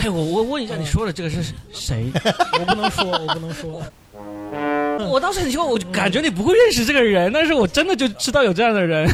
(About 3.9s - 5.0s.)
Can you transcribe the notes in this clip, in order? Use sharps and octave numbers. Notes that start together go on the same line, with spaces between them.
G#2
D3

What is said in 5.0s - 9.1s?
我当时很奇怪，我感觉你不会认识这个人，但是我真的就知道有这样的人。